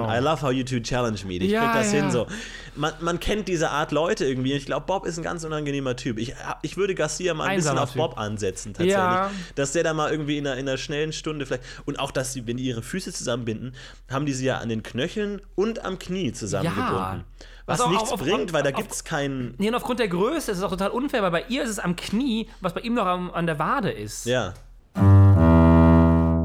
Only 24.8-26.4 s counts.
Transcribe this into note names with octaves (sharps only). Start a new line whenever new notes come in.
G2
E2